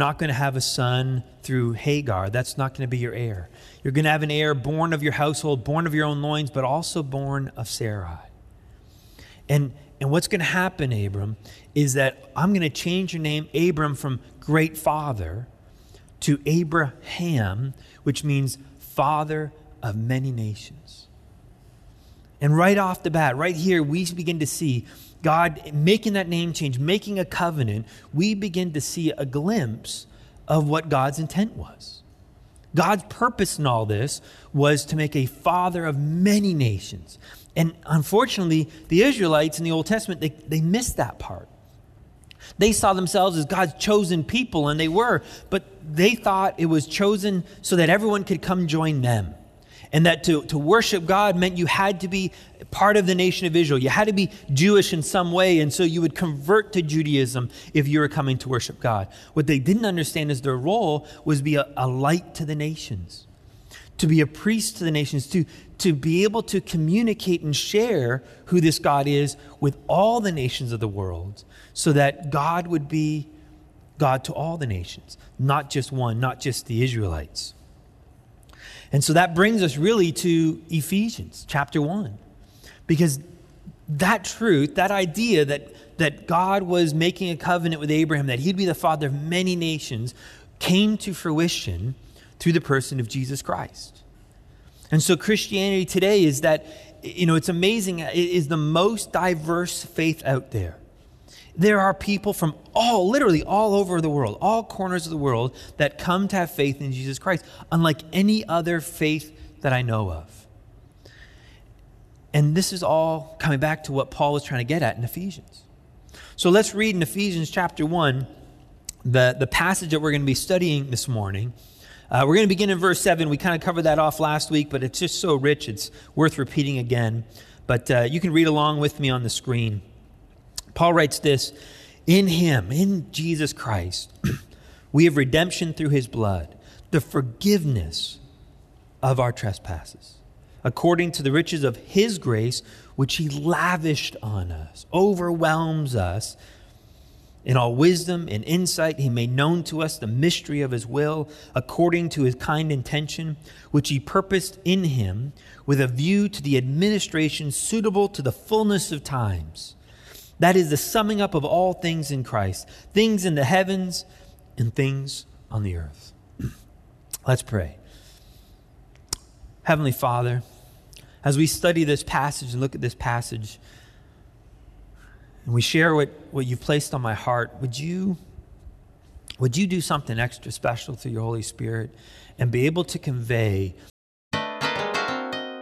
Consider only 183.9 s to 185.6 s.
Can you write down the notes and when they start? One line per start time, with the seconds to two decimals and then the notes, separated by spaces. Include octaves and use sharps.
184.33 A3 D4 B4 D5 D#5
184.61 A#3 F4 A4 B4 D5 D#5
184.75 G3 G#3
184.94 D4 E4 F#4 C5 F5 A#5
185.08 C4
185.32 D#5